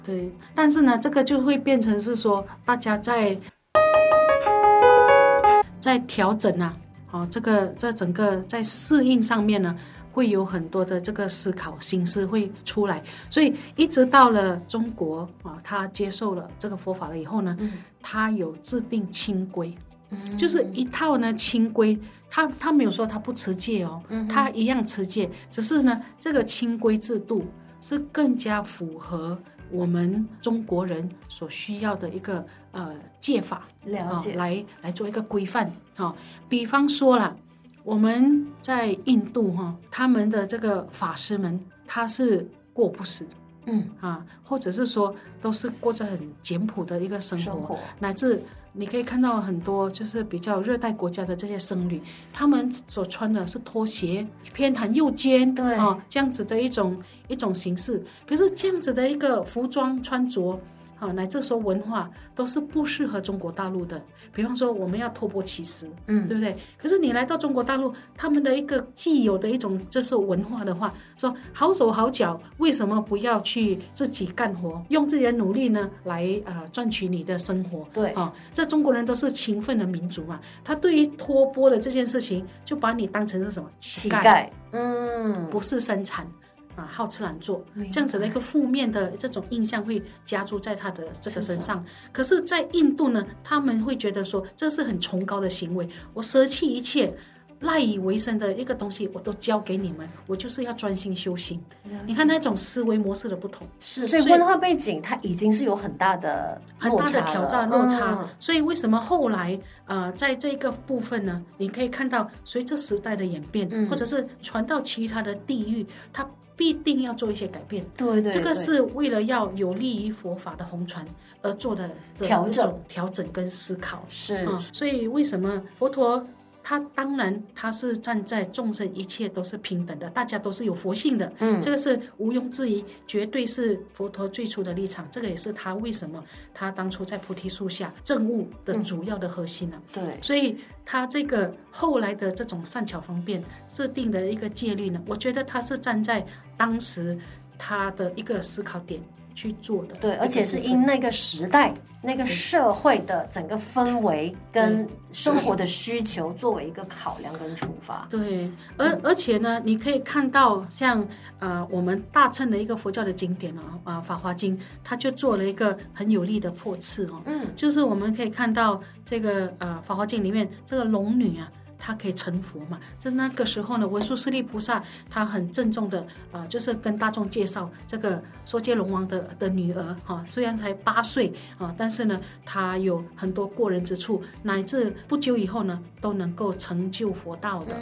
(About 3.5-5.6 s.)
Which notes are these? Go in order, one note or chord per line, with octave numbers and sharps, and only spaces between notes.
D#5
D#5
D#5
C#5
G#4
G#4
B4
G#4
B4
C#5
G#4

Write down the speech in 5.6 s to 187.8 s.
在调整啊，哦，这个在整个在适应上面呢，会有很多的这个思考心思会出来。所以一直到了中国啊，他接受了这个佛法了以后呢，嗯、他有制定清规，嗯、就是一套呢清规，他他没有说他不持戒哦，嗯、他一样持戒，只是呢这个清规制度。是更加符合我们中国人所需要的一个呃戒法，了解，哦、来来做一个规范啊、哦。比方说啦，我们在印度哈、哦，他们的这个法师们他是过不死，嗯啊，或者是说都是过着很简朴的一个生活，生活乃至。你可以看到很多就是比较热带国家的这些僧侣，他们所穿的是拖鞋，偏袒右肩，对啊，这样子的一种一种形式。可是这样子的一个服装穿着。啊，乃至说文化都是不适合中国大陆的。比方说，我们要托钵乞食，嗯，对不对？可是你来到中国大陆，他们的一个既有的一种就是文化的话，说好手好脚，为什么不要去自己干活，用自己的努力呢，来啊、呃、赚取你的生活？对啊，这中国人都是勤奋的民族嘛。他对于托钵的这件事情，就把你当成是什么乞丐？嗯，不是生产。啊，好吃懒做，这样子的一个负面的这种印象会加注在他的这个身上。可是，在印度呢，他们会觉得说，这是很崇高的行为，我舍弃一切。赖以为生的一个东西，我都交给你们，我就是要专心修行。你看那种思维模式的不同，是所以文化背景它已经是有很大的很大的挑战落差。嗯、所以为什么后来呃，在这个部分呢？你可以看到，随着时代的演变，嗯、或者是传到其他的地域，它必定要做一些改变。对，对对，这个是为了要有利于佛法的弘传而做的调整、调整跟思考。是、嗯，所以为什么佛陀？他当然，他是站在众生一切都是平等的，大家都是有佛性的，嗯，这个是毋庸置疑，绝对是佛陀最初的立场。这个也是他为什么他当初在菩提树下证悟的主要的核心呢、啊嗯？对，所以他这个后来的这种善巧方便制定的一个戒律呢，我觉得他是站在当时他的一个思考点。去做的，对，而且是因那个时代、那个社会的整个氛围跟生活的需求作为一个考量跟出发。对，而而且呢，你可以看到像呃我们大乘的一个佛教的经典哦，啊《法华经》，它就做了一个很有力的破斥哦，嗯，就是我们可以看到这个呃《法华经》里面这个龙女啊。他可以成佛嘛。在那个时候呢，文殊师利菩萨他很郑重的啊、呃，就是跟大众介绍这个说接龙王的的女儿哈、啊，虽然才八岁啊，但是呢，她有很多过人之处，乃至不久以后呢，都能够成就佛道的。